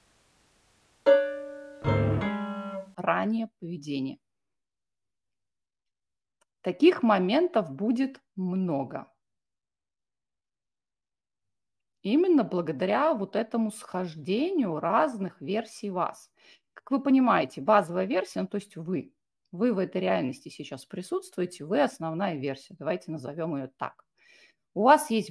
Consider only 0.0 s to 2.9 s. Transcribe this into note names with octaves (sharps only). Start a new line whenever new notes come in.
D4 C#5 D5
D2 G#2 A#3 A4 C5
G3 G#3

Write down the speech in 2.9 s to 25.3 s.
ранее поведение. Таких моментов будет много. Именно благодаря вот этому схождению разных версий вас. Как вы понимаете, базовая версия, ну, то есть вы, вы в этой реальности сейчас присутствуете, вы основная версия. Давайте назовем ее так. У вас есть